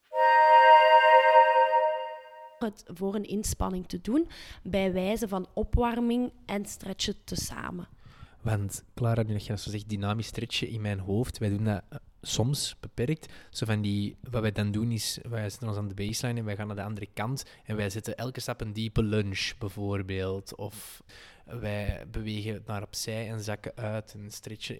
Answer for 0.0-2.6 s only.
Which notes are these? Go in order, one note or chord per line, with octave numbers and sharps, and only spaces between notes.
C5 D#5 A#5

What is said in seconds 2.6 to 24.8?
het, voor een inspanning te doen, bij wijze van opwarming en stretchen tezamen. Want Clara, nu dat je dat zo zegt, dynamisch stretchen in mijn hoofd, wij doen dat soms beperkt. Zo van die, wat wij dan doen is, wij zetten ons aan de baseline en wij gaan naar de andere kant en wij zetten elke stap een diepe lunge bijvoorbeeld. Of wij bewegen naar opzij en zakken uit en stretchen.